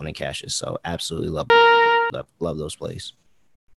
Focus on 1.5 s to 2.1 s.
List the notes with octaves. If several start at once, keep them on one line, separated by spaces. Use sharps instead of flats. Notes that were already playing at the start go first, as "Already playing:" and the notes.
Already playing: A#4